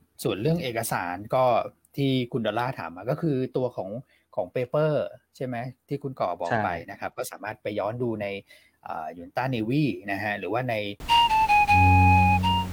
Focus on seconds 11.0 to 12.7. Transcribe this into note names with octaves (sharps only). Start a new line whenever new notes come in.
A#5
A5
G#5
F#2 G#5
A#5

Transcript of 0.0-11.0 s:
ส่วนเรื่องเอกสารก็ที่คุณดอลล่าถามมาก็คือตัวของ ของ paper ใช่ไหมที่คุณก่อบอกไปนะครับ ก็สามารถไปย้อนดูในหยวนต้าเนวีนะฮะหรือว่าใน